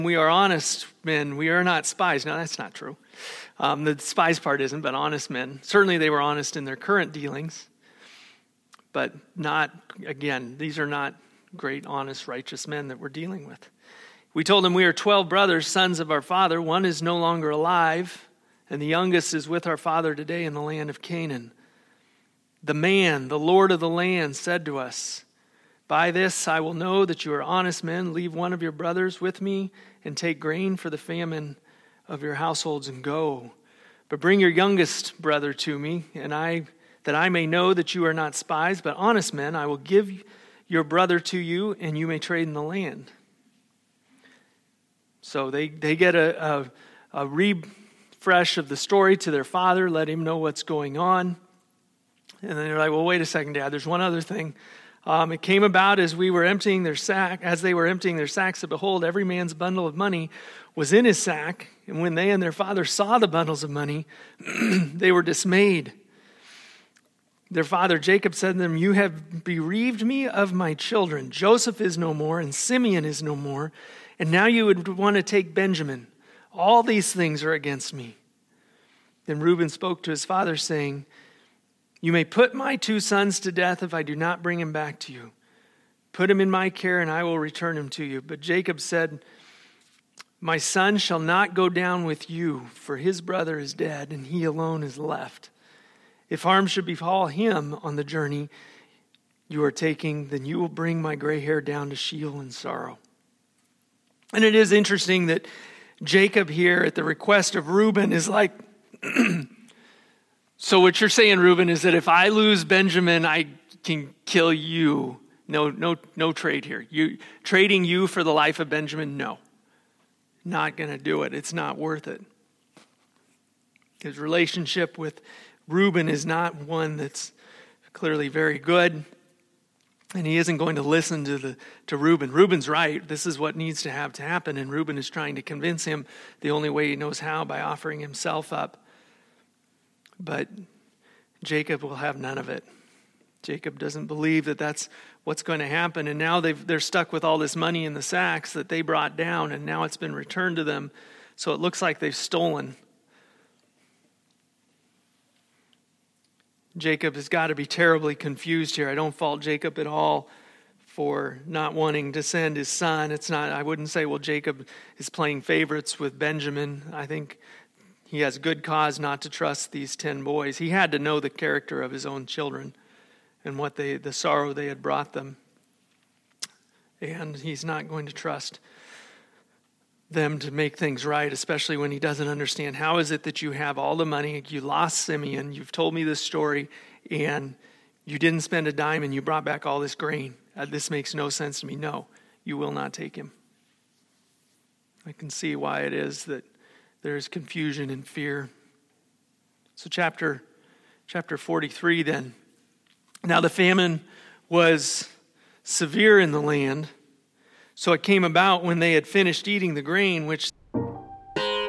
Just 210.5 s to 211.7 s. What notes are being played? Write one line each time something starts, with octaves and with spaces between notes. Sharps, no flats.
B1 G2 A#4
G5
G#3 B4 C5 A#5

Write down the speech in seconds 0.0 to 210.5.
We are honest men, we are not spies. Now, that's not true. Um, the spies part isn't, but honest men. Certainly, they were honest in their current dealings, but not, again, these are not great, honest, righteous men that we're dealing with. We told him, We are 12 brothers, sons of our father. One is no longer alive and the youngest is with our father today in the land of Canaan. The man, the Lord of the land, said to us, By this I will know that you are honest men. Leave one of your brothers with me and take grain for the famine of your households and go. But bring your youngest brother to me, and I that I may know that you are not spies, but honest men. I will give your brother to you, and you may trade in the land. So they, they get a, a, a re fresh of the story to their father, let him know what's going on. And then they're like, well, wait a second, Dad, there's one other thing. Um, it came about as we were emptying their sack, as they were emptying their sacks, and behold, every man's bundle of money was in his sack. And when they and their father saw the bundles of money, they were dismayed. Their father Jacob said to them, You have bereaved me of my children. Joseph is no more, and Simeon is no more. And now you would want to take Benjamin. All these things are against me. Then Reuben spoke to his father, saying, You may put my two sons to death if I do not bring him back to you. Put him in my care, and I will return him to you. But Jacob said, My son shall not go down with you, for his brother is dead, and he alone is left. If harm should befall him on the journey you are taking, then you will bring my gray hair down to Sheol in sorrow. And it is interesting that Jacob here at the request of Reuben is like, so what you're saying, Reuben, is that if I lose Benjamin, I can kill you. No, no, no trade here. You trading you for the life of Benjamin? No, not going to do it. It's not worth it. His relationship with Reuben is not one that's clearly very good. And he isn't going to listen to, the, to Reuben. Reuben's right. This is what needs to have to happen. And Reuben is trying to convince him the only way he knows how by offering himself up. But Jacob will have none of it. Jacob doesn't believe that that's what's going to happen. And now they're stuck with all this money in the sacks that they brought down, and now it's been returned to them. So it looks like they've stolen Jacob has got to be terribly confused here. I don't fault Jacob at all for not wanting to send his son. It's not, I wouldn't say, well, Jacob is playing favorites with Benjamin. I think he has good cause not to trust these 10 boys. He had to know the character of his own children and what they, the sorrow they had brought them. And he's not going to trust them to make things right, especially when he doesn't understand. How is it that you have all the money? You lost Simeon. You've told me this story, and you didn't spend a dime, and you brought back all this grain. Uh, this makes no sense to me. No, you will not take him. I can see why it is that there's confusion and fear. So, chapter, chapter 43 then. Now the famine was severe in the land. So it came about when they had finished eating the grain which